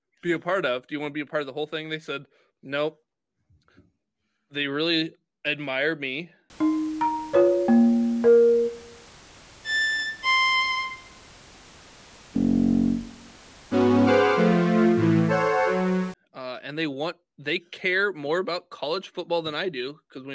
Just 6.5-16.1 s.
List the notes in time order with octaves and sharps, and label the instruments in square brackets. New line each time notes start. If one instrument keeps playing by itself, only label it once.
[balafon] D#4
A#5
F4 B4 C#5
A#3
A#4
[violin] A6
C6
[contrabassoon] F#1
[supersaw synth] G#2 B3 C#4 F#4
G#4 B4 C5 F#5 D6 F6
F3 A3 F4
A2 E3
A4 C5 C#5 F#5
F#3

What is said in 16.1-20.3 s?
uh, and they want they care more about college football than I do because we